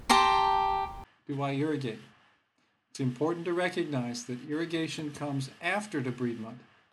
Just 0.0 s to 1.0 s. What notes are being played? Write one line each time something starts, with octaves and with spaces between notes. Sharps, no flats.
G4 A5 A#5 C6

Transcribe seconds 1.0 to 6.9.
do I irrigate. It's important to recognize that irrigation comes after debridement,